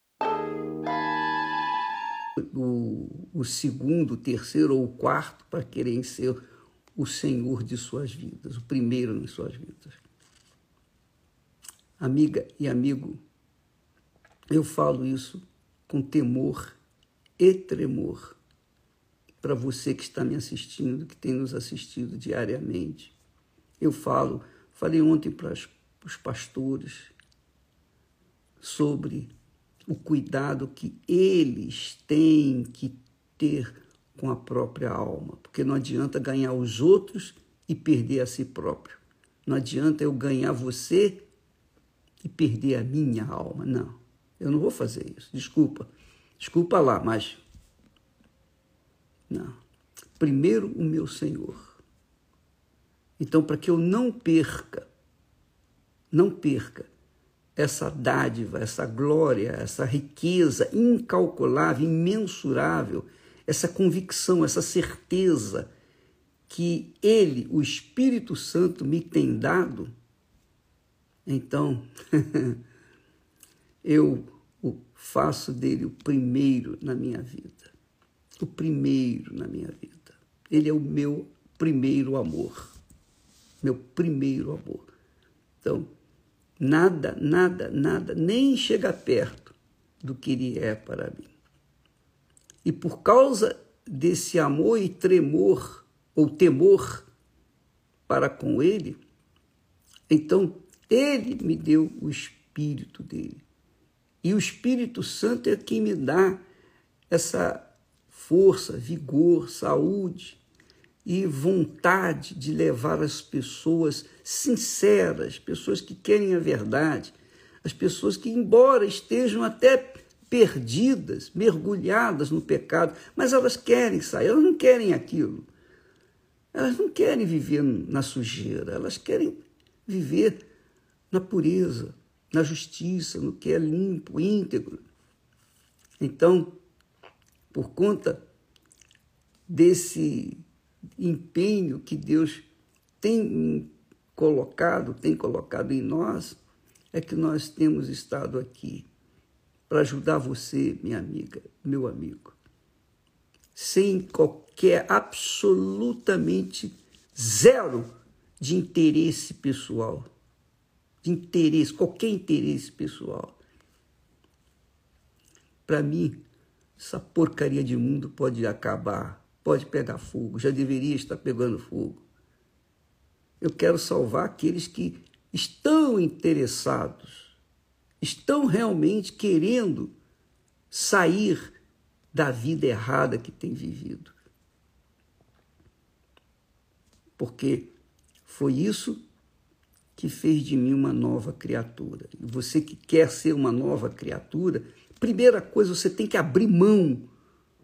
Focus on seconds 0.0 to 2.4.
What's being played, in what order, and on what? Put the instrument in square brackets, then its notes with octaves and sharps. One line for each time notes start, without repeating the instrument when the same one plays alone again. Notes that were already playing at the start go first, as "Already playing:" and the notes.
[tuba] D#2 [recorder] G#4 [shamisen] A4 D#5 A5
[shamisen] F5 [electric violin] G#5 A5 [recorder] B5
[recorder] A#5